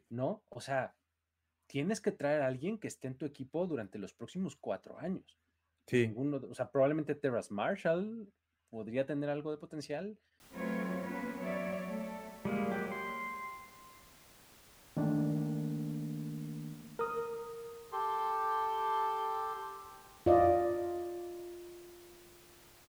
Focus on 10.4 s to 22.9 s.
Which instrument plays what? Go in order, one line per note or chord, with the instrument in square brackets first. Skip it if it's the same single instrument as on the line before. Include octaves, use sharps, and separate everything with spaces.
[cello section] F#3 A3 C4 F4 B4 C#5
A#3 B3 C#4 B4
F#3 C#5 D5 E5
A3 A4
[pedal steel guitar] G3 G#3 A#3
F#3 G4
C6
[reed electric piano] D#3 A3 A#3 D4
[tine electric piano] A#4 D#6
[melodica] G4 A4 C6
[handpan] F4 D5 D#5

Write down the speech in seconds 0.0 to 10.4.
¿No? O sea, tienes que traer a alguien que esté en tu equipo durante los próximos cuatro años. Sí. o sea, probablemente Terrace Marshall podría tener algo de potencial,